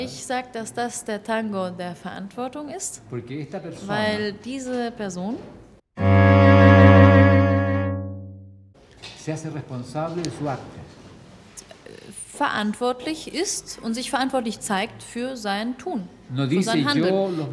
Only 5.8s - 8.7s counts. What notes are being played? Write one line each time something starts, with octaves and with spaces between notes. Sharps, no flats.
G2 C#4